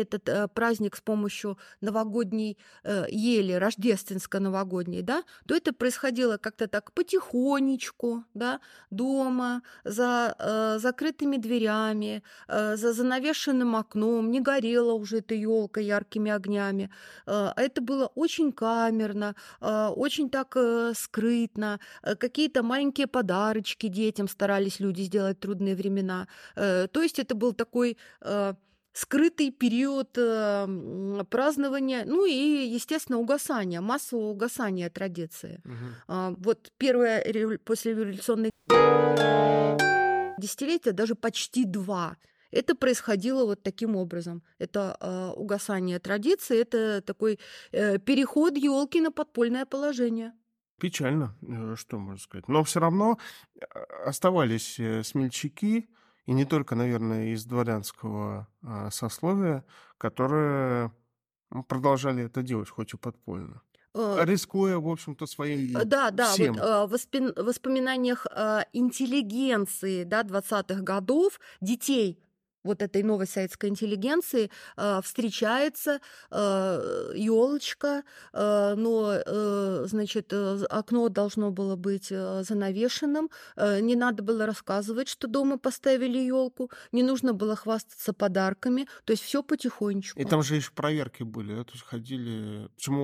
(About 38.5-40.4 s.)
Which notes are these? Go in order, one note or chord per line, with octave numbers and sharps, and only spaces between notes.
D3 B3 G#4 A#4 B4 D#6
G#3 A3 F5 G#5
G2 F#4 G5